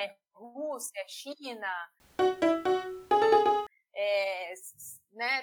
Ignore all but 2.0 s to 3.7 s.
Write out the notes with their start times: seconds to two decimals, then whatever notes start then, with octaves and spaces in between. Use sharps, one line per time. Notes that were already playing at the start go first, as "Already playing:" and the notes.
2.19 F#4
2.42 E4
2.65 F#4
3.11 G#4
3.22 A4
3.32 G#4
3.46 G#4